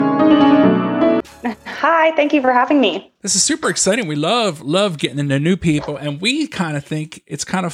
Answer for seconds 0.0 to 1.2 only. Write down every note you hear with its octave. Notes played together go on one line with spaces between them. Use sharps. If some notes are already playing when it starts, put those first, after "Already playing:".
Already playing: C3 D#3 G#3 C#4
D#4
D4
C#4
D4
B2 F#3 A3
E4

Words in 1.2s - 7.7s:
Hi, thank you for having me. This is super exciting. We love love getting into new people, and we kind of think it's kind of